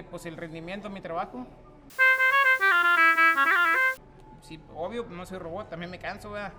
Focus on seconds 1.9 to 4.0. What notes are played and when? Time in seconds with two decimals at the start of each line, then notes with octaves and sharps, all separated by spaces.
1.99 C5
2.19 C5
2.32 C#5
2.45 C5
2.61 G4
2.71 F4
2.84 F4
2.97 E4
3.17 E4
3.36 C#4
3.46 E4
3.51 G4
3.56 F4
3.65 E4
3.75 C5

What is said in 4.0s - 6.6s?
Sí, obvio, no soy robot, también me canso, ¿verdad?